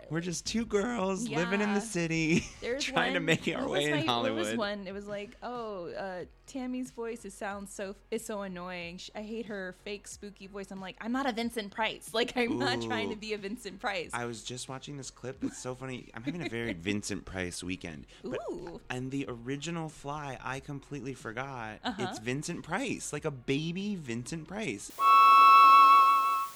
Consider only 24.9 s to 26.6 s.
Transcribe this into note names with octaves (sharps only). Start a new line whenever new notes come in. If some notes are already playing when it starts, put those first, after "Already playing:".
C#6 E6